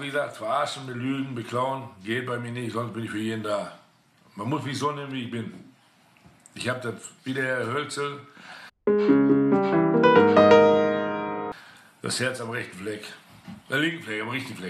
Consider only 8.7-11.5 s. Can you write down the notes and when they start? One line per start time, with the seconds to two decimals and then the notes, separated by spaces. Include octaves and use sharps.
8.87 G#3
9.08 C#3
9.29 C#3
9.52 G3
9.72 E3
9.94 A#3
10.03 B4
10.15 G#2 A#4
10.37 G#2 D#5
10.51 A#4